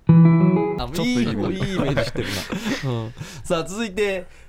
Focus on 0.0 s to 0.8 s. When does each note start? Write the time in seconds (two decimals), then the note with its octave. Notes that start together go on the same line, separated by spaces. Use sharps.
0.09 E3
0.25 E4
0.40 F#3
0.56 G#4